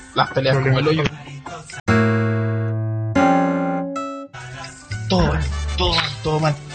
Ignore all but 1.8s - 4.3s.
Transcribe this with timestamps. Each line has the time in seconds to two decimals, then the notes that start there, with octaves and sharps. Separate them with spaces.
1.88 A2 A#3 E4 F#4
3.16 F2 G3 C#4 F4
3.96 E5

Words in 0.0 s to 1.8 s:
las peleas como el hoyo.